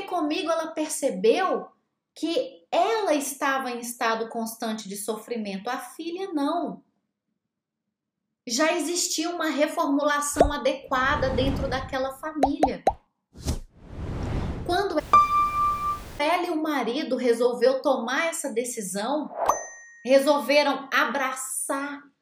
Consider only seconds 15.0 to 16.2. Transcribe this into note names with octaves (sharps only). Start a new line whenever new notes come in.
D6